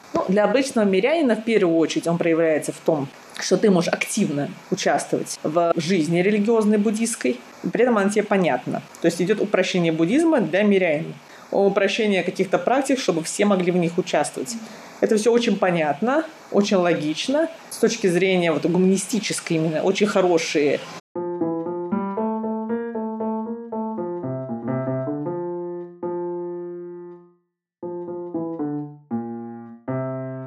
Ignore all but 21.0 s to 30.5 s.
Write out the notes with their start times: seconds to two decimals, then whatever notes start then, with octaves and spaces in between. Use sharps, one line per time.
21.15 F3
21.41 E3
21.66 F3
21.92 G3
22.17 A3
22.43 A3
22.69 A#3
22.95 A3
23.20 A3
23.46 A#3
23.72 A3
23.98 F3
24.23 C3
24.49 A#2
24.62 A#2
24.67 C3
24.87 C3
25.07 D3
25.26 F3
26.03 F3
27.83 F3
28.08 F3
28.34 E3
28.59 D3
29.11 A#2
29.88 C3